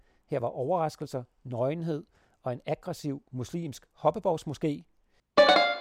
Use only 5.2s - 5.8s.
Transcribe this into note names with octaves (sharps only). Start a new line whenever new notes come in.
C#4 D5
F#5
F5